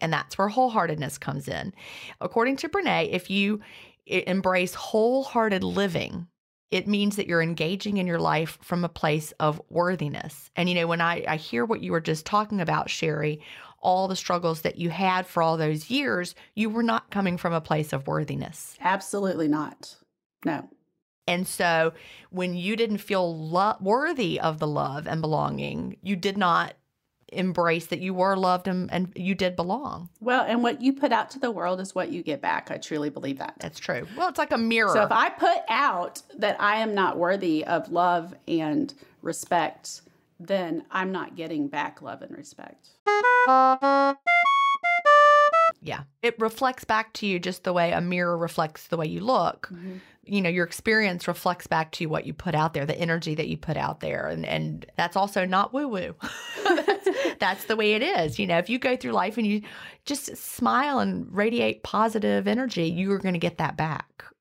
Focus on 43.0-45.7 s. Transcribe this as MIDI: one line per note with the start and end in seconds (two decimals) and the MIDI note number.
43.07 43.20 68
43.23 43.45 71
43.47 43.73 60
43.82 44.10 61
44.27 44.43 77
44.45 44.74 85
44.84 44.98 77
45.06 45.48 74
45.53 45.69 76